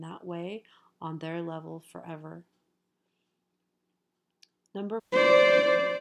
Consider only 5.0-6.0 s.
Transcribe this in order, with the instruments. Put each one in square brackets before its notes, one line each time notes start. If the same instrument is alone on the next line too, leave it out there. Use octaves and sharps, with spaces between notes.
[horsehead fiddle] C5 D5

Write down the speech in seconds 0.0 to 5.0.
that way on their level forever. Number